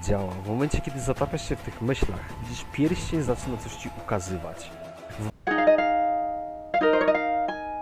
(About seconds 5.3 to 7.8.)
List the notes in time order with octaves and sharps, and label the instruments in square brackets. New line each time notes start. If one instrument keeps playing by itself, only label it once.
[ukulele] D#4 G#4 F#5
F5
D#5
F5
F5
D#4 A#4 D#5
C5
C#5
D#5
F5
G#5